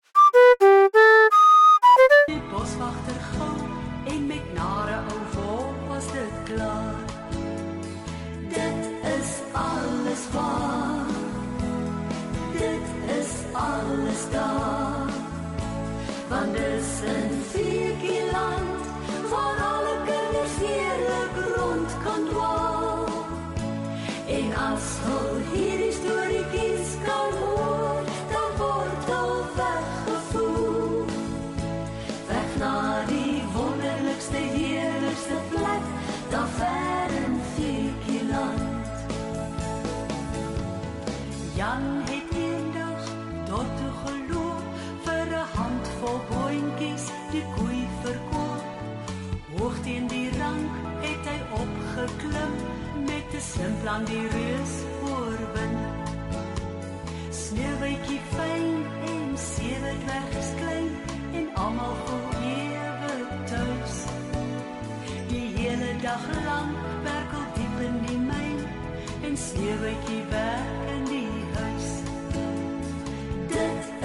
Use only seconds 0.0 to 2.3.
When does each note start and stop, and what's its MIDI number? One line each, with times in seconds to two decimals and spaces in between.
0.16 0.27 86
0.34 0.52 71
0.61 0.86 67
0.94 1.27 69
1.31 1.76 87
1.83 1.95 83
1.98 2.06 72
2.10 2.20 74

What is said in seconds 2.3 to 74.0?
die boswagter gou en met nare ou wolf was dit klaar. Dit is alles waar. Dit is alles daar. Want dis 'n vierkie land as hulle hierdie storieetjies kan hoor, dan word hulle weggevoer. Weg na die wonderlikste, heerlikste plek, daar ver in vierkie land. Jan het eendag tot toe geloop vir 'n handvol boontjies die koei verkoop. Hoog teen die rank het hy opgeklim slim plan die reus oorwin. Sneeuwwitjie fyn en sewe dwergies klein en almal voel ewe tuis. Die hele dag lank werkel diep in die myn en sneeuwwitjie werk in die huis. Dit